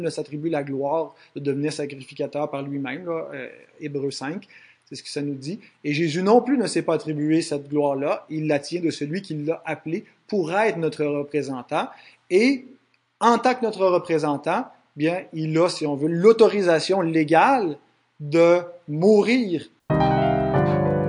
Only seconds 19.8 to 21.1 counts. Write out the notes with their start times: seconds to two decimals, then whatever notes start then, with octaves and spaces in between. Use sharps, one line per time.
19.90 C2 C3 D#3 D#5
20.00 G5
20.11 F#5
20.17 E5
20.22 F5
20.38 E5
20.54 G2 D3 F3 D5
20.70 C#5
20.85 B4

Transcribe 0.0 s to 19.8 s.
ne s'attribue la gloire de devenir sacrificateur par lui-même, euh, Hébreu 5, c'est ce que ça nous dit. Et Jésus non plus ne s'est pas attribué cette gloire-là, il la tient de celui qui l'a appelé pour être notre représentant. Et en tant que notre représentant, bien, il a, si on veut, l'autorisation légale de mourir